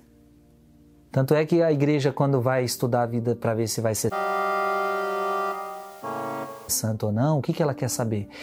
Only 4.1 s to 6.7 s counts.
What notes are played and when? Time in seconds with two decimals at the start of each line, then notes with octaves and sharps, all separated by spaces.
4.12 F#3 G3 G4 D#5 F5
6.03 A2 C#3 A#3 C#4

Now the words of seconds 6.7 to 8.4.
santo ou não, o que, que ela quer saber?